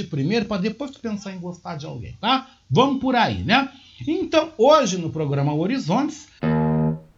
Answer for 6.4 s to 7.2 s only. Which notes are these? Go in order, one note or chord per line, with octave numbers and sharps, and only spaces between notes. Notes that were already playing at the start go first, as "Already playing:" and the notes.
D#2